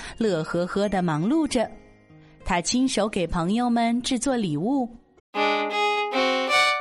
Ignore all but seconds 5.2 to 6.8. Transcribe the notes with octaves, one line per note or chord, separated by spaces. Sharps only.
G#3 D4
G#4
C4 F#4
D5 F#5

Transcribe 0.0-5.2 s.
乐呵呵的忙碌着。他亲手给朋友们制作礼物，